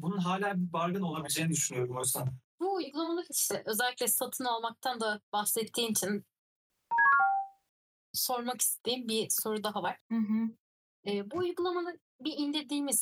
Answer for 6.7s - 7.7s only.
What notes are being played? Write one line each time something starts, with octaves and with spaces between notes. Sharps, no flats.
A#5
G#6
C#6
F6
G5